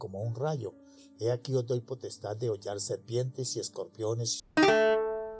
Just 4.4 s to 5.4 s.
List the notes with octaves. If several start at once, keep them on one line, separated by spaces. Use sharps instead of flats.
D#4
G4
A3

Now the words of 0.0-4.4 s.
como un rayo. He aquí os doy potestad de hollar serpientes y escorpiones y